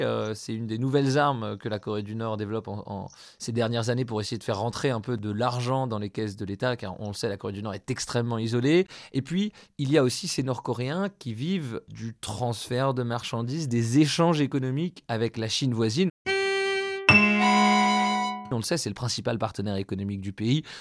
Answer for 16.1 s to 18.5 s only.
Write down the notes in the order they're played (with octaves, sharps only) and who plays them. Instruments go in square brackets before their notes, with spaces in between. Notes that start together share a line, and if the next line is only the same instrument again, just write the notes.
[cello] G4
[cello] G#3 F4 [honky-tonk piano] E7
[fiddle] F#5 B5